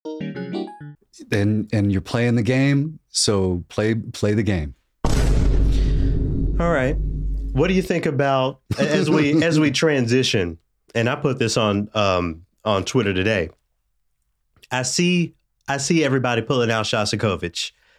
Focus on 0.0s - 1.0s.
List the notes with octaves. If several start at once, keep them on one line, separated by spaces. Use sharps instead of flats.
D#4 A#4
D#3 G3 A#3 C#4
C3 F3 F#3 C#4 G#4 F#6
G3 A#3 D4 E4 F#4 G4
G#5
D3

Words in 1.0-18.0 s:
and and you're playing the game. So play play the game. All right. What do you think about as we as we transition? And I put this on um, on Twitter today. I see I see everybody pulling out Shostakovich,